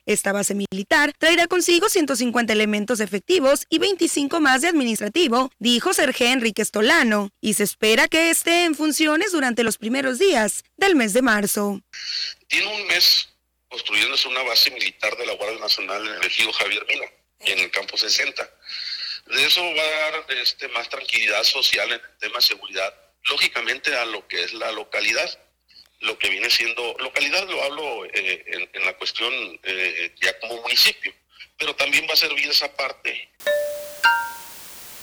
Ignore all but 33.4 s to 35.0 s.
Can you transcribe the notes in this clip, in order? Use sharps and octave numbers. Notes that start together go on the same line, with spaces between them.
D5
A#5 F6 G6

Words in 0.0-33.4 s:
Esta base militar traerá consigo 150 elementos efectivos y 25 más de administrativo, dijo Sergio Enrique Estolano, y se espera que esté en funciones durante los primeros días del mes de marzo. Tiene un mes construyéndose una base militar de la Guardia Nacional en el ejido Javier Mina, en el campo 60 de eso va a dar este, más tranquilidad social en el tema de seguridad, lógicamente a lo que es la localidad, lo que viene siendo, localidad lo hablo eh, en, la cuestión eh, ya como municipio, pero también va a servir esa parte